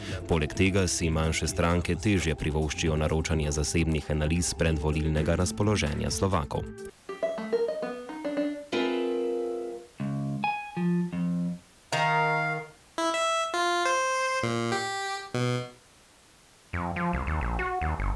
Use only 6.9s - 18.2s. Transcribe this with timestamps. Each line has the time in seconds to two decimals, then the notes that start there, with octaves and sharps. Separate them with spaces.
7.09 G4
7.23 E5
7.38 A3
7.53 A#4
7.68 D#5
7.82 B3
8.09 D#4
8.25 D4
8.37 D4
8.72 G#3 C4 F4 A#4 B4 E5
10.00 C#2
10.44 G#5
10.77 F3
11.13 F2
11.93 D#3 A#4 F5
12.98 E4
13.14 E5
13.54 F4
13.86 C5
14.43 A#2
14.72 G4
15.34 B2
16.73 F2
16.96 F3
17.13 C2
17.27 D#2
17.41 A#1
17.59 F#4
17.81 D#2
17.99 G1